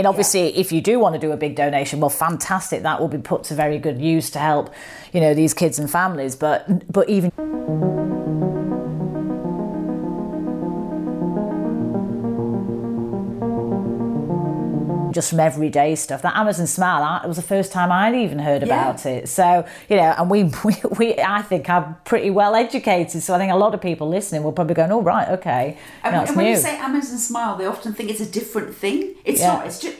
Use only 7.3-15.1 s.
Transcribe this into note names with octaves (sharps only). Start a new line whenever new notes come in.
D#4
B3
D#3
F#3
D#4
B3
D#3
F#3
D#4
B3
D#3
F#3
D#4
B3
F3
G#3
D#4
B3
F3
G#3
D#4
B3
F3
G#3
D#4
B3
F3
G#3
D#4
A#3
A#2
G3
A#2
A#3
A#2
G3
A#2
A#3
A#2
G3
A#2
A#3
A#2
G3
A#2
A#3
D3
F3
D#4
A#3
D3
F3